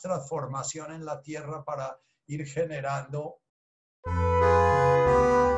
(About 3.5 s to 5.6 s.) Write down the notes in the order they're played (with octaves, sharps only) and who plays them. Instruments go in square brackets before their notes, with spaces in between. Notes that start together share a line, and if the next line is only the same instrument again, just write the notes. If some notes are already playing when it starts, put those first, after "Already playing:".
[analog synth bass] F2 [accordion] A4 [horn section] B4
[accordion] F4 G#4
[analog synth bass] C#3
[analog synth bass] D2 [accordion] B3 G4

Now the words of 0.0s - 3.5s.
transformación en la Tierra para ir generando